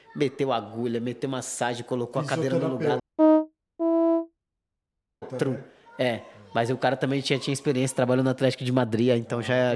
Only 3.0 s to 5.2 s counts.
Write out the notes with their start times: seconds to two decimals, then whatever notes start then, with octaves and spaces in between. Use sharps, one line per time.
3.19 D#4
3.81 E4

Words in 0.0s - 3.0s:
Meteu agulha, meteu massagem, colocou a cadeira no lugar.